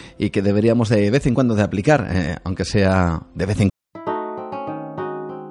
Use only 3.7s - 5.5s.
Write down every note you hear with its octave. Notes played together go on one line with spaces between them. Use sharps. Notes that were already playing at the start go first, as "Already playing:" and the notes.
E4
A3 D#4 F#4
C4
C#4
D#3
G#3 D#4 F#4
C4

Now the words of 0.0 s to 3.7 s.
y que deberíamos de vez en cuando de aplicar, eh, aunque sea de vez en